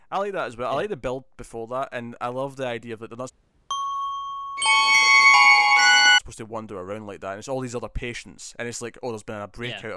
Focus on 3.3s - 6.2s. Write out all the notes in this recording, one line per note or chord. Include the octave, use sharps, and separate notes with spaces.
C#6
A5 C#6 C#7 G7
C7
G#5 B5
F#6 B6 C7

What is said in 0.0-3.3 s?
I like that as well. I like the build before that, and I love the idea of that they're not